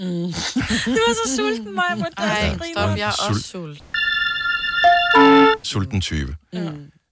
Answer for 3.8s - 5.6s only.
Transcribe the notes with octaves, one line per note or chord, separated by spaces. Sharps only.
F6 A6
F5
C#4 A4 B5